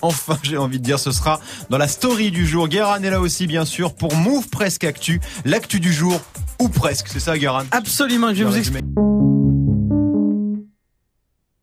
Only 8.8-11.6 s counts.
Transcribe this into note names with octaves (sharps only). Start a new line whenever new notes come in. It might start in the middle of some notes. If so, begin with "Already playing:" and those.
Already playing: C#2
G#3
C#3
C#2
G#2
D4
G#3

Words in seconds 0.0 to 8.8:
Enfin, j'ai envie de dire, ce sera dans la story du jour. Guéran est là aussi, bien sûr, pour Move Presque Actu. L'actu du jour, ou presque, c'est ça, Guéran Absolument, je vais vous résumé.